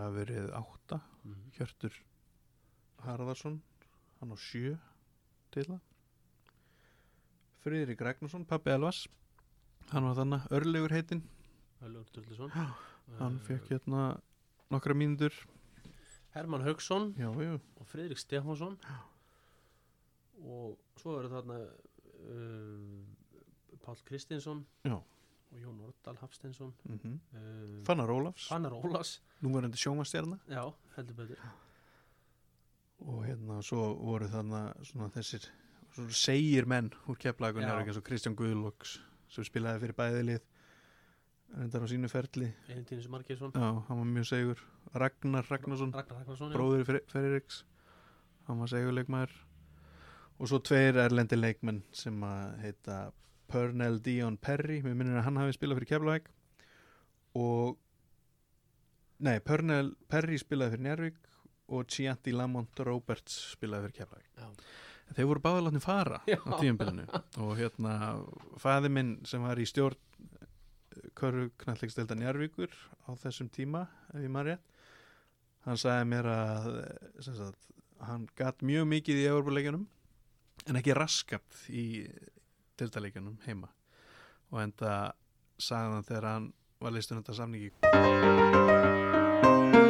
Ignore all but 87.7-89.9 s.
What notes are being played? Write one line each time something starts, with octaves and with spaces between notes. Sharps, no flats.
D#5
G2
C5
G3 A#4
A#4
G2 C5
D#5
G2
D#4
C3 C5
A#3 A#4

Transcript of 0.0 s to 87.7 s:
að verið átta, mm -hmm. Hjörtur Harðarsson hann á sjö tilla Friðrik Ragnarsson pappi Elvas hann var þannig örlegur heitinn. Öllur Sturluson. Hann fekk hérna nokkra mínútur Herman Haugsson já, já, og Fridrik Stefánsson. Og svo eru þarna uh, Pál Kristinsson já. og Jón Ordal Hafsteinsson. Mm uh, Fannar Ólafs, Fannar Ólas nú var hendur sjómastjarna já, heldur betur. Og hérna svo voru þarna svona þessir svona segir menn úr keflagun Kristján Guðlóks sem spilaði fyrir bæðilið endar á sínu ferli. Eintínis Markesson já, hann var mjög segur. Ragnar Ragnarsson, Ragnar Ragnarsson bróður Ferriks hann var segurleikmaður og svo tveir erlendi leikmenn sem að heita Pernell Dion Perry mér minnir að hann hafi spilað fyrir Keflavík. Og nei, Pernell Perry spilaði fyrir Njárvík og Chianti Lamont Roberts spilaði fyrir Keflavík. Já. þeir voru báðalátni fara Já. á tíumbilinu og hérna fæði minn sem var í stjórn Körru knallegstelda Njarvíkur á þessum tíma ef ég maður rétt. Hann sagði mér að sagt, hann gatt mjög mikið í Európa-leikjunum en ekki raskat í deltaleikjunum heima. Og enda sagði hann þegar hann var listur undan samningi